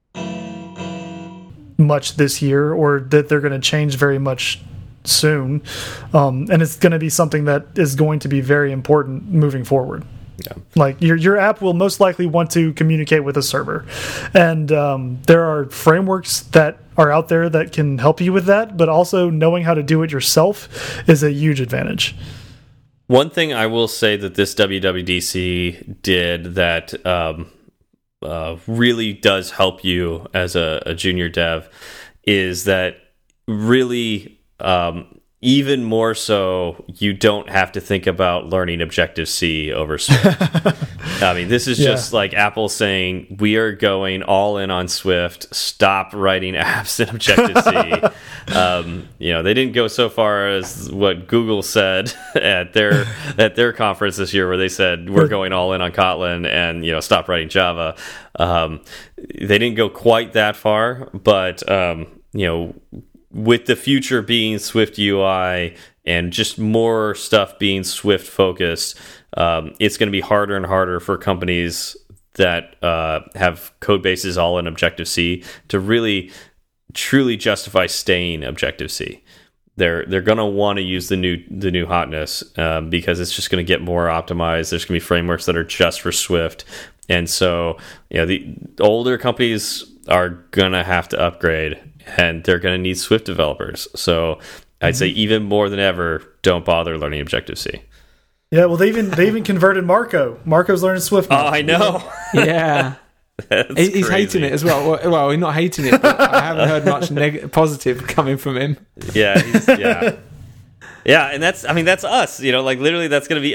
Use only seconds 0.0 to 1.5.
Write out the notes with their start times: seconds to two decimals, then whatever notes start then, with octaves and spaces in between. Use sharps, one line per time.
0.15 F#2 C#3 E3 A3
0.76 F#2 C#3 E3